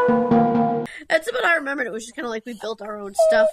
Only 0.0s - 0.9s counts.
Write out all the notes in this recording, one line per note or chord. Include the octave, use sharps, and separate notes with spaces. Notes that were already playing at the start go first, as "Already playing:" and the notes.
Already playing: B4
A#3
A#3
A#3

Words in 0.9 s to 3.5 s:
that's about I remembered it was just kind of like we built our own stuff.